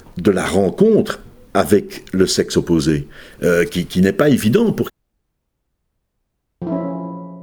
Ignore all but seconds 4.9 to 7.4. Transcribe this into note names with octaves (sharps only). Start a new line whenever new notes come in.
F3
E4
C#4